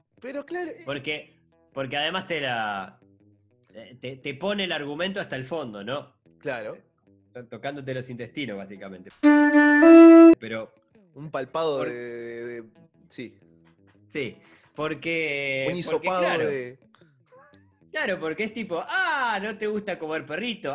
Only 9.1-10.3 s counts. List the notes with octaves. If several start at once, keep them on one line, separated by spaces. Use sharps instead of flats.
D4
D4
E4